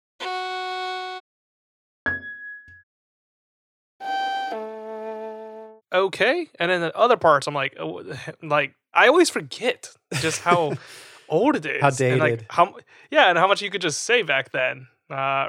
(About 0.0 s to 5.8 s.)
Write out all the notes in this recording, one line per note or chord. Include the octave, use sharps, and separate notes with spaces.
F#4
G#6
G5
A3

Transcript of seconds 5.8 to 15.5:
okay. And then the other parts, I'm like, oh, like, I always forget just how old it is. How And dated. like, how, yeah, and how much you could just say back then. Uh,